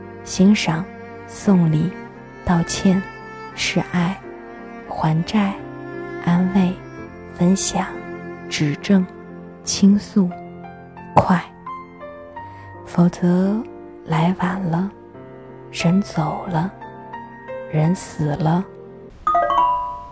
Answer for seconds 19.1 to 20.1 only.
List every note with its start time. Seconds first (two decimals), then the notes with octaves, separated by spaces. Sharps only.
19.27 D#6
19.35 F5
19.42 D5
19.50 C#6
19.58 B5